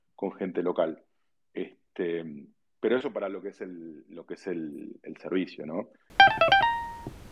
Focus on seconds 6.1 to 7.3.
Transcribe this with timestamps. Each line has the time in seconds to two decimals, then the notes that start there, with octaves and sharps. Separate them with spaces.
6.20 G5
6.30 A5
6.41 E5
6.52 G5
6.62 A#5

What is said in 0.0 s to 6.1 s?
gente local. Este, pero eso para lo que es el, lo que es el, servicio, ¿no?